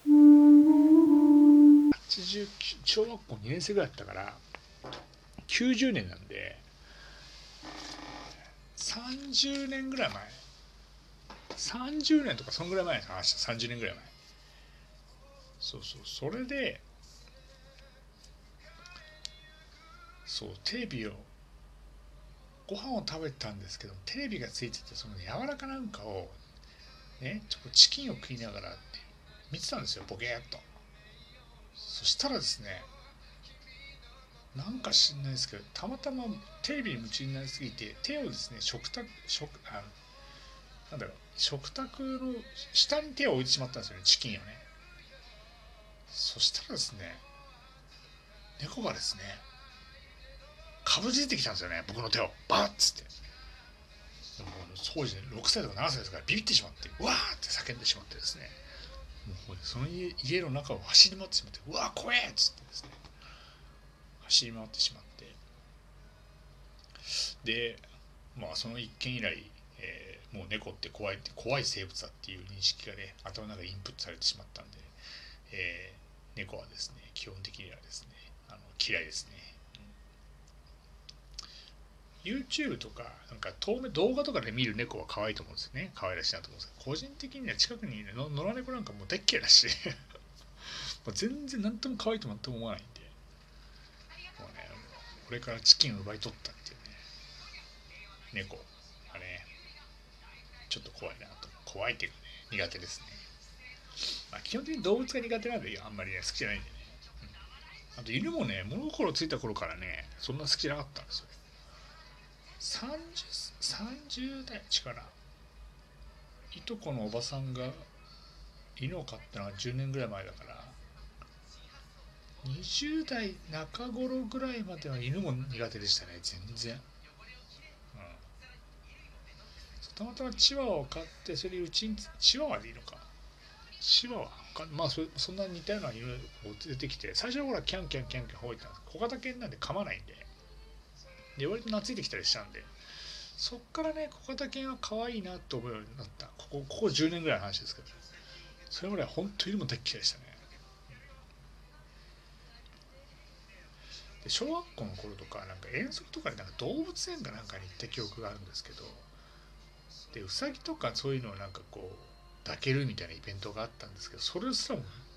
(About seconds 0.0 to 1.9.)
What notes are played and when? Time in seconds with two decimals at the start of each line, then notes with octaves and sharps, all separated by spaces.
0.06 D4
0.64 D#4
0.93 E4
1.08 D4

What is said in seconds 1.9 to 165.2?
80 小学校2年生ぐらいだったから 90年なんで 30年ぐらい前。30年とかそんぐらい前の話30年ぐらい前。そうそう。それでそうテレビをご飯を食べてたんですけどテレビがついててその柔らかなんかをねちょっとチキンを食いながら見てたんですよボケーっと。そしたらですねなんか知んないですけどたまたまテレビに夢中になりすぎて手をですね食卓食あなんだろう食卓の下に手を置いてしまったんですよねチキンをね。そしたらですね猫がですねかぶじいてきたんですよね僕の手を。バッつって。もう 当時、ね、6歳とか7歳ですからビビってしまってわーって叫んでしまってですね。もうその家家の中を走り回ってしまってうわ怖えっつってですね走り回ってしまって。でまあその一件以来、えー、もう猫って怖いって怖い生物だっていう認識がね頭の中でインプットされてしまったんで、えー、猫はですね基本的にはですねあの嫌いですね。YouTube とか、なんか遠目動画とかで見る猫は可愛いと思うんですよね。可愛らしいなと思うんですけど、個人的には近くにいる野良猫なんかもう大っ嫌いだし。もう全然何とも可愛いとも何とも思わないんで、もうね、俺からチキンを奪い取ったっていうね。猫。がねちょっと怖いなと。怖いっていうかね苦手ですね、まあ、基本的に動物が苦手なんであんまりね好きじゃないんでね、うん、あと犬もね物心ついた頃からねそんな好きじゃなかったんですよ。30, 30代から いとこのおばさんが 犬を飼ったのは10年ぐらい前だから 20代中頃ぐらいまでは犬も苦手でしたね全然、うん、たまたまチワワを飼ってそれうちにチワワでいいのか。チワワまあそそんな似たような犬を出てきて最初の頃はキャンキャンキャンキャン吠えたんです。小型犬なんで噛まないんで。で割と懐いてきたりしたんで。そっからね小型犬は可愛いなと思うようになった。ここここ10年ぐらいの話ですけど。それぐらい本当犬も大っ嫌いでしたね。で小学校の頃とかなんか遠足とかでなんか動物園かなんかに行った記憶があるんですけど。でうさぎとかそういうのをなんかこう抱けるみたいなイベントがあったんですけどそれすらも